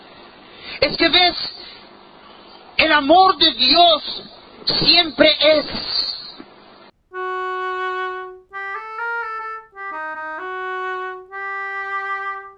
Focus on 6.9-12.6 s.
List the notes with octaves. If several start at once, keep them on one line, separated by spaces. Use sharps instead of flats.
F#4
G4
A4
A#4
A4
A4
G4
D#4
D#4
F#4
G4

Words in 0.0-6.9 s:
Es que ves, el amor de Dios siempre es